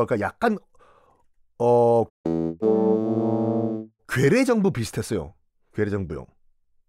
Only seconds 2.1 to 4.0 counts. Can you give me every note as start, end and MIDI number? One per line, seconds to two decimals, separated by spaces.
2.25 2.49 40
2.62 3.80 45
2.62 2.92 55
2.62 2.92 69
3.00 3.73 46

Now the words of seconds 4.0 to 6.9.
괴뢰 정부 비슷했어요. 괴뢰 정부요.